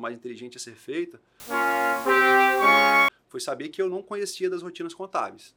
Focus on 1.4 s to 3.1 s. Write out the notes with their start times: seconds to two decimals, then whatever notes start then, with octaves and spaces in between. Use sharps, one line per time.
1.49 A#3 C#4 F4
2.05 C4 G4
2.60 G#3 C#4 F4 C#6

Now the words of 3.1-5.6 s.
foi saber que eu não conhecia das rotinas contábeis.